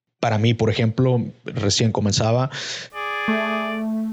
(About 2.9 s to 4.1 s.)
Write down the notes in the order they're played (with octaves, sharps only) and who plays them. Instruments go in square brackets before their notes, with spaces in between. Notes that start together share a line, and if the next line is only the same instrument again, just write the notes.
[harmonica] G#4 D5
[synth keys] A3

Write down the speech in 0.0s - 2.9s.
para mí, por ejemplo, recién comenzaba,